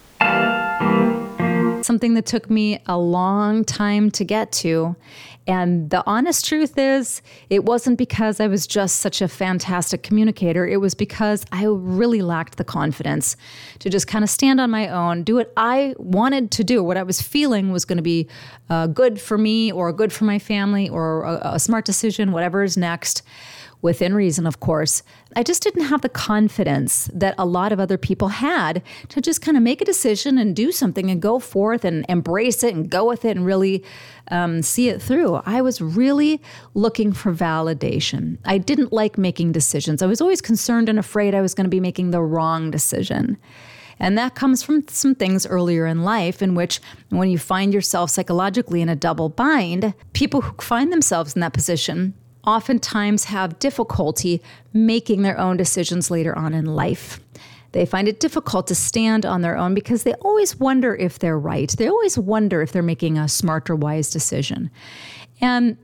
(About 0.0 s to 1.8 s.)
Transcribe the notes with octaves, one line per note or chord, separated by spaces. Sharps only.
E3 G3 A#3 F5 A5
E3 G3 A#3
F3 A#3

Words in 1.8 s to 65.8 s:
something that took me a long time to get to. And the honest truth is, it wasn't because I was just such a fantastic communicator. It was because I really lacked the confidence to just kind of stand on my own, do what I wanted to do, what I was feeling was going to be uh, good for me or good for my family or a, a smart decision, whatever is next within reason, of course. I just didn't have the confidence that a lot of other people had to just kind of make a decision and do something and go forth and embrace it and go with it and really um, see it through. I was really looking for validation. I didn't like making decisions. I was always concerned and afraid I was going to be making the wrong decision. And that comes from some things earlier in life, in which when you find yourself psychologically in a double bind, people who find themselves in that position oftentimes have difficulty making their own decisions later on in life. They find it difficult to stand on their own because they always wonder if they're right. They always wonder if they're making a smart or wise decision. And